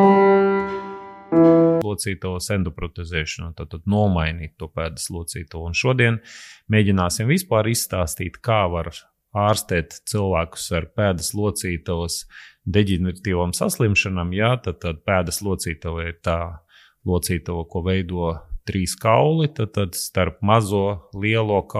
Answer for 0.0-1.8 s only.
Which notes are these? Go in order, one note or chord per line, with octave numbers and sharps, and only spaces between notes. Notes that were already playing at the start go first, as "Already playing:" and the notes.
Already playing: G3
E3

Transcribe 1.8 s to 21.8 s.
locītavas endoprotezēšana, tad, tad nomainīt to pēdas locītavu. Un šodien mēģināsim vispār izstāstīt, kā var ārstēt cilvēkus ar pēdas locītavas deģeneratīvām saslimšanām. Jā, tad, tad pēdas locītava ir tā locītava, ko veido trīs kauli, tad, tad starp mazo, lielo,